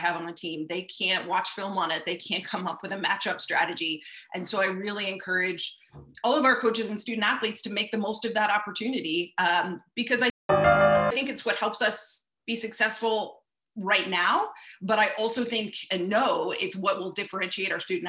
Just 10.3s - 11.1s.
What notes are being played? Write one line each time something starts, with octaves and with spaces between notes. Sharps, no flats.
G#1 D5
D5 F5
G#2
D5
C5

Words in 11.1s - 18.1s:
think it's what helps us be successful right now but i also think and know it's what will differentiate our student